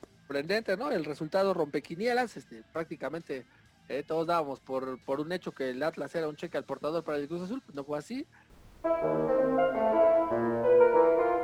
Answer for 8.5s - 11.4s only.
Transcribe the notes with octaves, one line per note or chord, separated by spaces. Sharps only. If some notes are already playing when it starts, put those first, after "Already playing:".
E4
D#2
C4
F5
A3
E4
A#2
B4
A#4
E3
F4